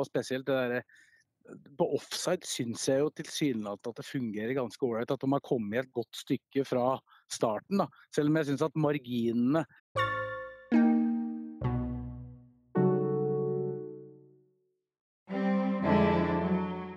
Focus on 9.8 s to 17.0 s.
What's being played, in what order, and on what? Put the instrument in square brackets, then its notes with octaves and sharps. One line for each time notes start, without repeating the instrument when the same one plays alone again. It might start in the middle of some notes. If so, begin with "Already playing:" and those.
[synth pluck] A1 C5 C#6 F6 A6
A#3 D#4 G5
C2 B2
[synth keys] C#3 F#3 G3 D#4 F#4 A4
[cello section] G3 C4
F2 D3 G#3 D4 E4
F#3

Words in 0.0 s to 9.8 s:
Og spesielt det derre på offside syns jeg jo tilsynelatende at det fungerer ganske ålreit. At de har kommet et godt stykke fra starten. da. Selv om jeg syns at marginene,